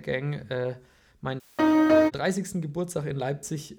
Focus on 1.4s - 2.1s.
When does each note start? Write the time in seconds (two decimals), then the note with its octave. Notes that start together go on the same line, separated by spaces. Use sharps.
1.59 D#4 D#5
1.90 D#4 D#5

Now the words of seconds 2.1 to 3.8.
30. Geburtstag in Leipzig